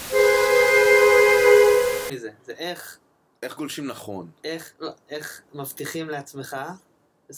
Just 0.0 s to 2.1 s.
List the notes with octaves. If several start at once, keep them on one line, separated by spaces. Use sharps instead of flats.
G#4 B4 C5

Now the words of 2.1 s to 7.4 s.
מזה. זה איך, איך גולשים נכון. איך, לא, איך מבטיחים לעצמך, זה